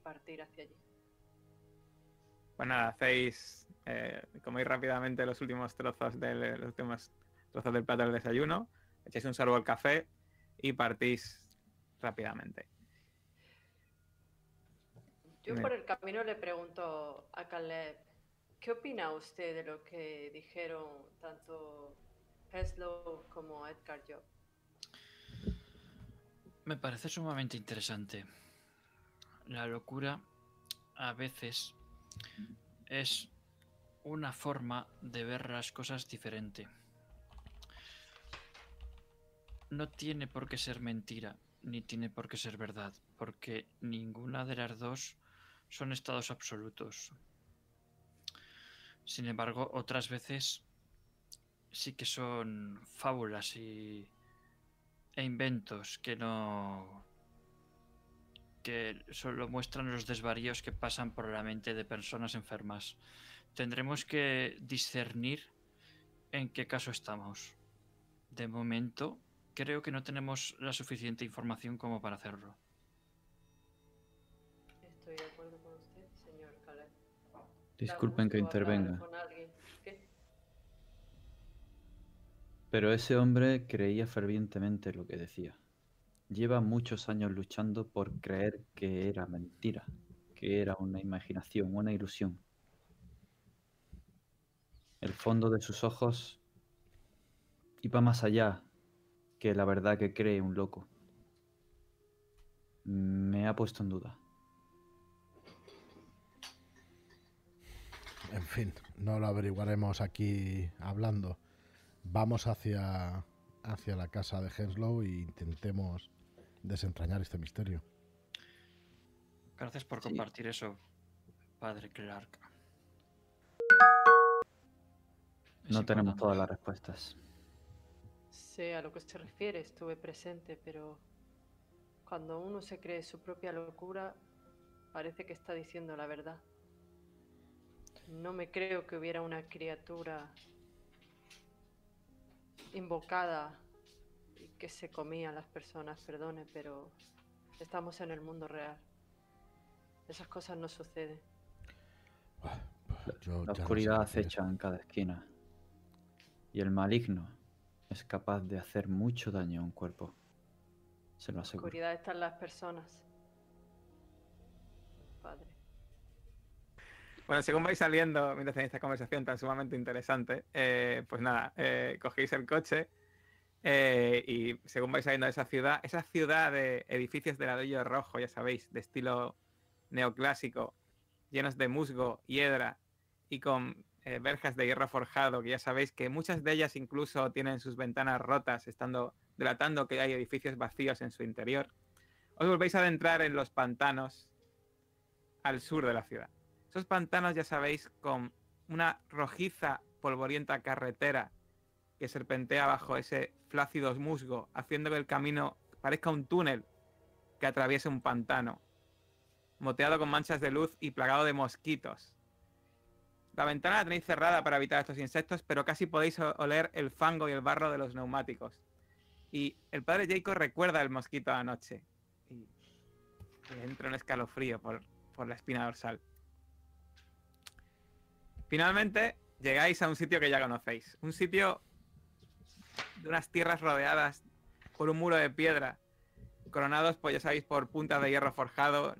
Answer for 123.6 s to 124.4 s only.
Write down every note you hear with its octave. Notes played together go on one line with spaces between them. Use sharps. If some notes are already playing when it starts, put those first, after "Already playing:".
Already playing: A#4
F#6
F#5 D#6 G#6
A#4 C#6 F#6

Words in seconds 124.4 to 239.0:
Es No tenemos importante. todas las respuestas. Sé a lo que se refiere, estuve presente, pero cuando uno se cree su propia locura, parece que está diciendo la verdad. No me creo que hubiera una criatura invocada y que se comía a las personas, perdone, pero estamos en el mundo real. Esas cosas no suceden. Yo La no sé oscuridad acecha en cada esquina. Y el maligno es capaz de hacer mucho daño a un cuerpo. Se lo La aseguro. oscuridad está en las personas. Padre. Bueno, según vais saliendo, mientras tenéis esta conversación tan sumamente interesante, eh, pues nada, eh, cogéis el coche eh, y según vais saliendo de esa ciudad, esa ciudad de edificios de ladrillo rojo, ya sabéis, de estilo neoclásico, llenos de musgo, hiedra y con eh, verjas de hierro forjado, que ya sabéis que muchas de ellas incluso tienen sus ventanas rotas, estando delatando que hay edificios vacíos en su interior. Os volvéis a adentrar en los pantanos al sur de la ciudad. Esos pantanos, ya sabéis, con una rojiza, polvorienta carretera que serpentea bajo ese flácido musgo, haciendo que el camino parezca un túnel que atraviesa un pantano, moteado con manchas de luz y plagado de mosquitos. La ventana la tenéis cerrada para evitar estos insectos, pero casi podéis oler el fango y el barro de los neumáticos. Y el padre Jacob recuerda el mosquito anoche. Y entra un escalofrío por, por la espina dorsal. Finalmente, llegáis a un sitio que ya conocéis. Un sitio de unas tierras rodeadas por un muro de piedra, coronados, pues ya sabéis, por puntas de hierro forjado,